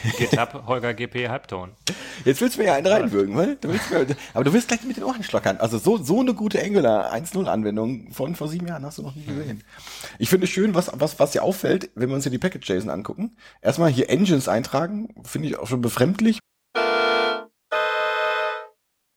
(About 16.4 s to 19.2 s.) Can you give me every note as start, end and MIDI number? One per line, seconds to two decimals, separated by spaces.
16.75 17.40 57
16.75 17.40 59
16.75 17.40 62
16.75 17.40 65
16.75 17.40 70
17.72 18.63 69
17.72 18.63 71
17.72 18.63 72
17.72 18.63 75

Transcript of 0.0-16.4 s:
GitHub, Holger GP Halbton. Jetzt willst du mir ja einen reinwürgen, weil du willst mir, aber du wirst gleich mit den Ohren schlockern. Also so, so eine gute Angular 1.0 Anwendung von vor sieben Jahren hast du noch nie gesehen. Ich finde es schön, was, was, was dir auffällt, wenn wir uns hier die Package.json angucken. Erstmal hier Engines eintragen, finde ich auch schon befremdlich.